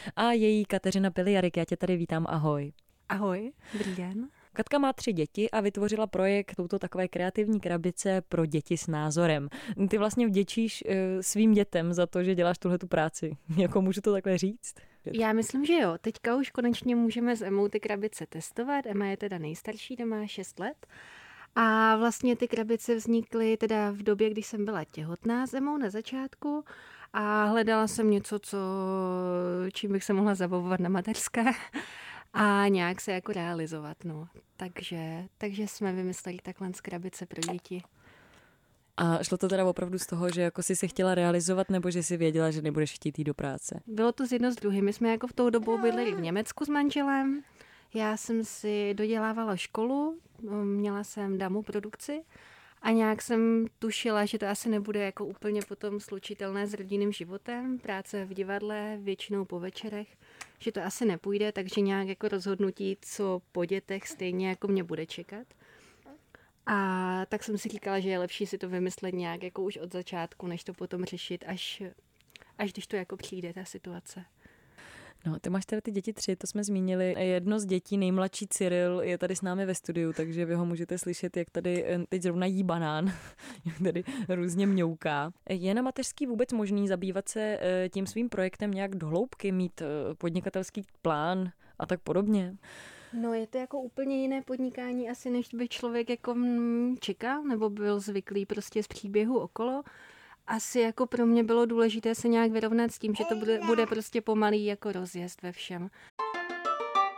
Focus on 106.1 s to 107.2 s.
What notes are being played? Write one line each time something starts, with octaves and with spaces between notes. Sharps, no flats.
A4 C6
F4 F5
F4 F5
D5 E5
A#4
G4 D6